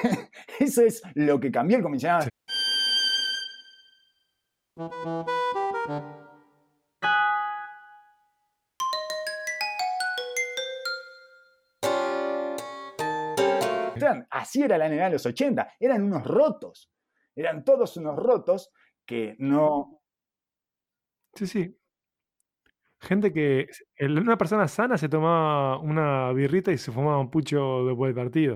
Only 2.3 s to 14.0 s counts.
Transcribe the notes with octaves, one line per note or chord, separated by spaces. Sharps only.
G6
E3
B4
E3
B4
G4
A#4
D3
G#5 D#6 F#6 B6
C6
D#5
D#5
G#6
B6
G#5
F#5
F#6
B4
C7
C5
F6
G3 C#4 D4 F4
C#4
D#3 A5
G3 C4 C#4 A4 A#4
F#3 A3 A#3 F4